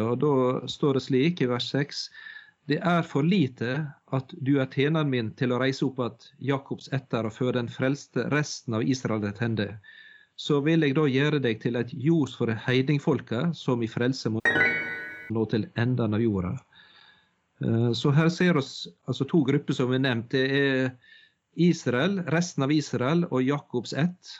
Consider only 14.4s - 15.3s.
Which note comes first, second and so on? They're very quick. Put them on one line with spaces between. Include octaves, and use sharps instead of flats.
A#6 G#6 F#6 B6 C#7